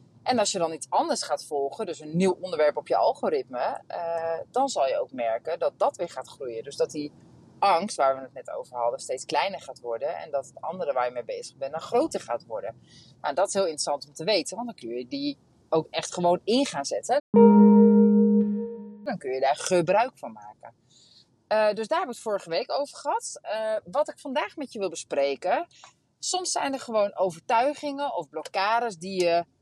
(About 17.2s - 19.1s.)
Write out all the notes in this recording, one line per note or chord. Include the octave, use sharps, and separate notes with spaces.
G#3 A#4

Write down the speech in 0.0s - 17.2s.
En als je dan iets anders gaat volgen, dus een nieuw onderwerp op je algoritme, uh, dan zal je ook merken dat dat weer gaat groeien. Dus dat die angst, waar we het net over hadden, steeds kleiner gaat worden. En dat het andere waar je mee bezig bent dan groter gaat worden. Nou, dat is heel interessant om te weten, want dan kun je die ook echt gewoon in gaan zetten.